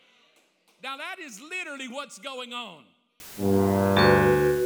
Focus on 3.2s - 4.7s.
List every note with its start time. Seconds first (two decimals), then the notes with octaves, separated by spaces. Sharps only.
3.39 G2 A#2
3.97 D2 F#4 B4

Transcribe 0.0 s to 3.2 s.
Now, that is literally what's going on.